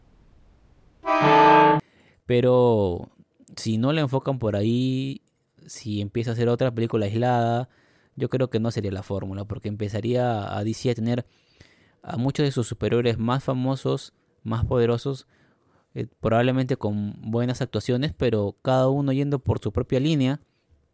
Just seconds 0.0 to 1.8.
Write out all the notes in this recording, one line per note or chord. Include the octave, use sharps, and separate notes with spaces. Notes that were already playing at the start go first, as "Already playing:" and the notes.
D#4 E4 G4
D#3 A4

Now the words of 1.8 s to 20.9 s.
pero si no le enfocan por ahí, si empieza a hacer otra película aislada, yo creo que no sería la fórmula, porque empezaría a DC a tener a muchos de sus superiores más famosos, más poderosos, eh, probablemente con buenas actuaciones, pero cada uno yendo por su propia línea